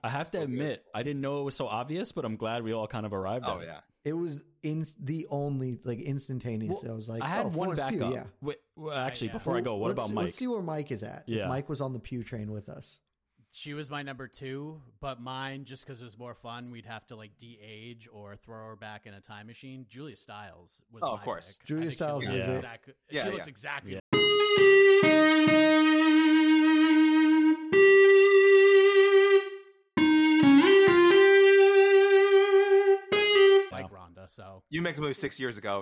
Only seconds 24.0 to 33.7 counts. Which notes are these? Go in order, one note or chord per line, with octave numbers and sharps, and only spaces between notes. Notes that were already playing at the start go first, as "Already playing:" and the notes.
G#4
G4
D#4
D#4
G4
D#4
C#4
G4
F4
G4
G#4
G4